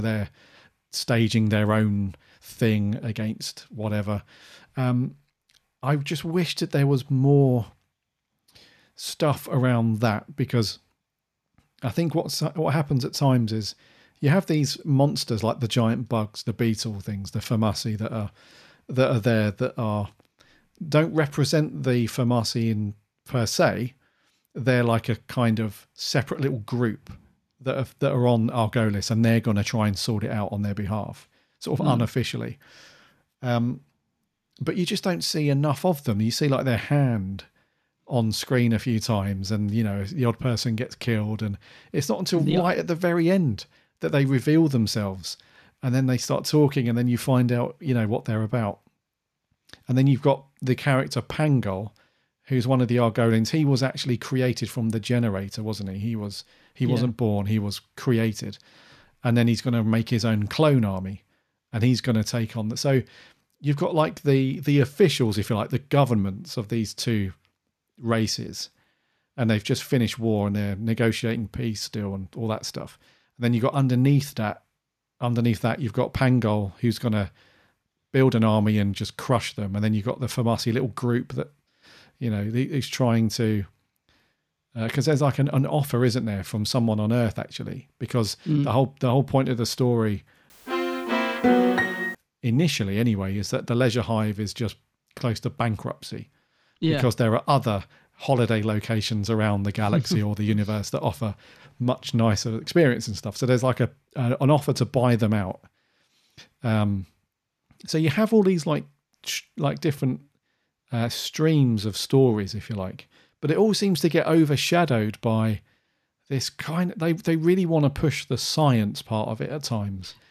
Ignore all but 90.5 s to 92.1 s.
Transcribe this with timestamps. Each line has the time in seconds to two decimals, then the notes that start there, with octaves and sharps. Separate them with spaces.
90.67 C4 F4
91.08 A#3 C4 E4
91.44 F3 F#3 A#3 B3
91.78 A#6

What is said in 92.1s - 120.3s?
initially anyway, is that the Leisure Hive is just close to bankruptcy Yeah. because there are other holiday locations around the galaxy or the universe that offer much nicer experience and stuff. So there's like a, a an offer to buy them out. Um, so you have all these like sh- like different uh, streams of stories, if you like, but it all seems to get overshadowed by this kind. They they really want to push the science part of it at times.